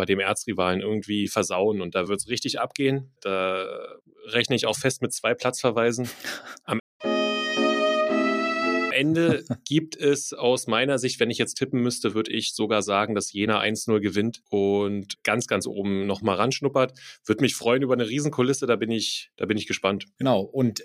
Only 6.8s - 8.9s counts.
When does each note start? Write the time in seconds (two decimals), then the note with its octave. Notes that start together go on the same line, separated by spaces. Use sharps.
7.04 A3 C4 F4 G#4 C#5 D#5
7.57 A#3 C#4 F4 G#4 C#5
8.09 A3 C4 E4 G4 E5
8.63 C4 F4 A4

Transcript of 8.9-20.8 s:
Ende gibt es auch aus meiner Sicht, wenn ich jetzt tippen müsste, würde ich sogar sagen, dass Jena 1-0 gewinnt und ganz, ganz oben nochmal ranschnuppert. Würde mich freuen über eine Riesenkulisse, da bin ich, da bin ich gespannt. Genau. Und,